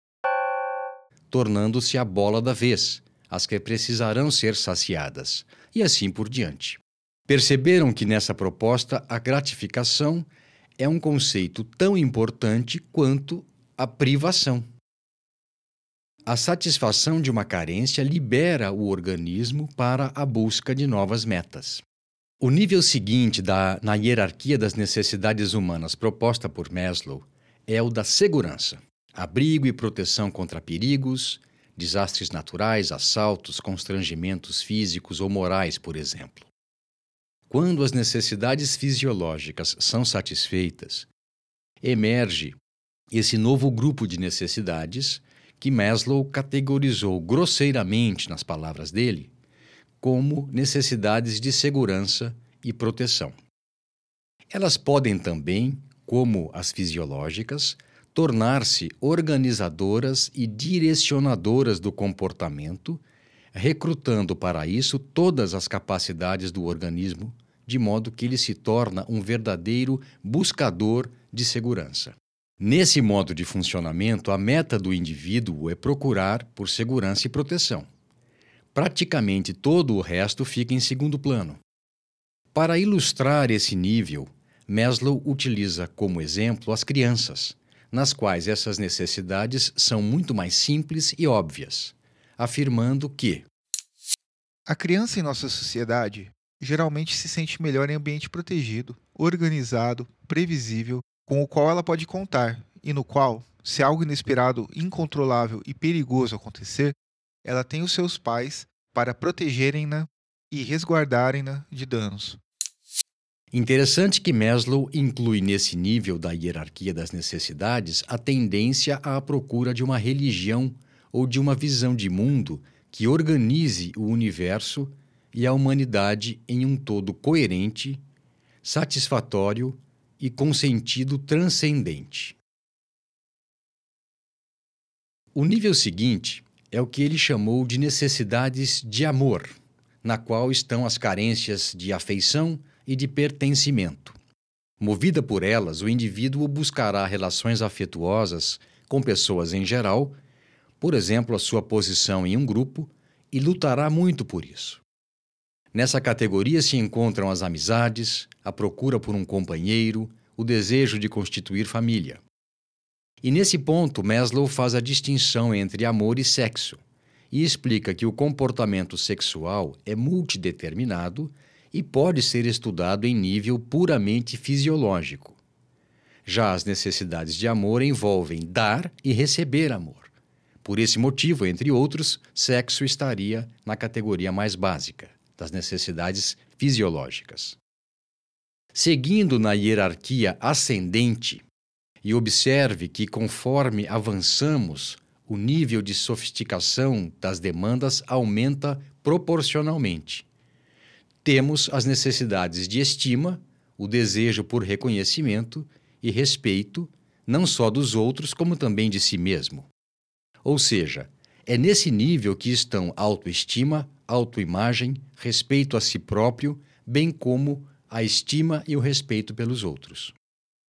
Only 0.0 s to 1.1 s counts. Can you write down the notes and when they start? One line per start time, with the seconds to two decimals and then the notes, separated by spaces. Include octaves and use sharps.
0.24 C5 C#5 G5 A5 C#6 F#6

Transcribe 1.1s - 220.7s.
tornando-se a bola da vez, as que precisarão ser saciadas, e assim por diante. Perceberam que nessa proposta a gratificação é um conceito tão importante quanto a privação. A satisfação de uma carência libera o organismo para a busca de novas metas. O nível seguinte da, na hierarquia das necessidades humanas proposta por Maslow é o da segurança, abrigo e proteção contra perigos, desastres naturais, assaltos, constrangimentos físicos ou morais, por exemplo. Quando as necessidades fisiológicas são satisfeitas, emerge esse novo grupo de necessidades que Maslow categorizou grosseiramente nas palavras dele como necessidades de segurança e proteção. Elas podem também, como as fisiológicas, tornar-se organizadoras e direcionadoras do comportamento, recrutando para isso todas as capacidades do organismo, de modo que ele se torna um verdadeiro buscador de segurança. Nesse modo de funcionamento, a meta do indivíduo é procurar por segurança e proteção. Praticamente todo o resto fica em segundo plano. Para ilustrar esse nível, Maslow utiliza como exemplo as crianças, nas quais essas necessidades são muito mais simples e óbvias, afirmando que a criança em nossa sociedade geralmente se sente melhor em ambiente protegido, organizado, previsível, com o qual ela pode contar e no qual, se algo inesperado, incontrolável e perigoso acontecer, ela tem os seus pais para protegerem-na e resguardarem-na de danos. Interessante que Maslow inclui nesse nível da hierarquia das necessidades a tendência à procura de uma religião ou de uma visão de mundo que organize o universo e a humanidade em um todo coerente, satisfatório e com sentido transcendente. O nível seguinte é o que ele chamou de necessidades de amor, na qual estão as carências de afeição e de pertencimento. Movida por elas, o indivíduo buscará relações afetuosas com pessoas em geral, por exemplo, a sua posição em um grupo, e lutará muito por isso. Nessa categoria se encontram as amizades, a procura por um companheiro, o desejo de constituir família. E nesse ponto, Maslow faz a distinção entre amor e sexo e explica que o comportamento sexual é multideterminado e pode ser estudado em nível puramente fisiológico. Já as necessidades de amor envolvem dar e receber amor. Por esse motivo, entre outros, sexo estaria na categoria mais básica das necessidades fisiológicas. Seguindo na hierarquia ascendente, E observe que, conforme avançamos, o nível de sofisticação das demandas aumenta proporcionalmente. Temos as necessidades de estima, o desejo por reconhecimento e respeito, não só dos outros, como também de si mesmo. Ou seja, é nesse nível que estão autoestima, autoimagem, respeito a si próprio, bem como a estima e o respeito pelos outros.